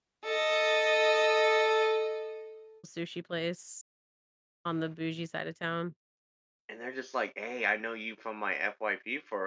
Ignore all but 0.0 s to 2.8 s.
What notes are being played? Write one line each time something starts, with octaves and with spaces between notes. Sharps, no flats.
A4 D#5